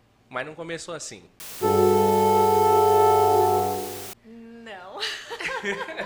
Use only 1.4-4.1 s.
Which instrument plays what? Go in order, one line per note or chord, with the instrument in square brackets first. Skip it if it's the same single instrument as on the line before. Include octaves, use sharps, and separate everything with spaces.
[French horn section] G2 F#4 G#4 [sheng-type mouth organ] A4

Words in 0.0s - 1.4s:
Mas não começou assim?